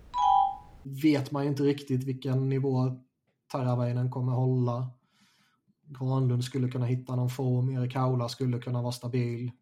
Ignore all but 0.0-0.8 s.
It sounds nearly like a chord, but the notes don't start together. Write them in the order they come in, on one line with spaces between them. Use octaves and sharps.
B5 G#5 G5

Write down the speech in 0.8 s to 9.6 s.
vet man ju inte riktigt vilken nivå Taravainen kommer hålla. Granlund skulle kunna hitta någon form, Erik Haula skulle kunna vara stabil.